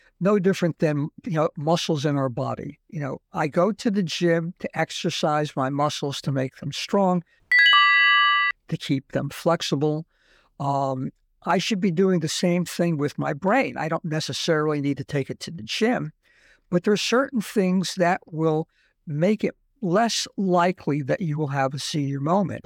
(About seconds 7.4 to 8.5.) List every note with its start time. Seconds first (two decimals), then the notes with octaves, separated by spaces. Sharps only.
7.52 B6
7.59 G#6
7.66 F#7
7.73 D6